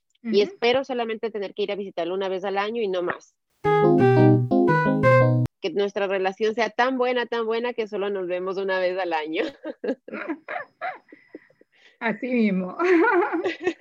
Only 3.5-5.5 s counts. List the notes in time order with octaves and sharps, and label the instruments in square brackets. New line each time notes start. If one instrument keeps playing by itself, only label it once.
[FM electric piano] D#3 [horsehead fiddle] G#4
[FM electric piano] G#3 C4 F4
[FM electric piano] B2 [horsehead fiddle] G4
[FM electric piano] G3 B3 D#4
B2
G#3 C4 F4
[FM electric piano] D#3 [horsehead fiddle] B4
[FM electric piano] G#3 C4
[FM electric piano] B2 [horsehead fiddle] C5
[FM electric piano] B3 D#4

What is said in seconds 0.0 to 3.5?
y espero solamente tener que ir a visitarlo una vez al año y no más